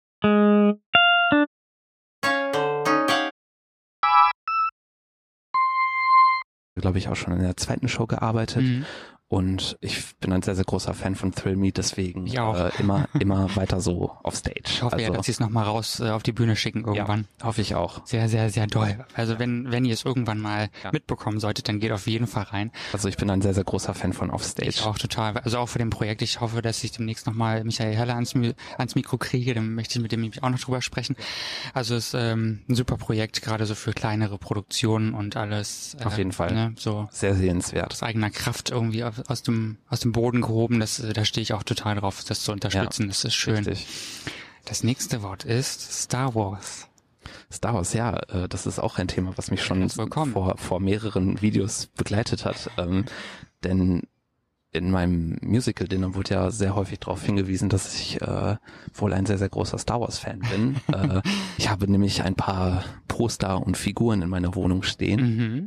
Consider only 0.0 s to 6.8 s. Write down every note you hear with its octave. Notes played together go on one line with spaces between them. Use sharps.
G#3
F5
D4
C#4 C#5 F5
D3 C5
C#4 D#4
G4 C#5 F5 F#5
G#5 B5 D6 E6
E6
C6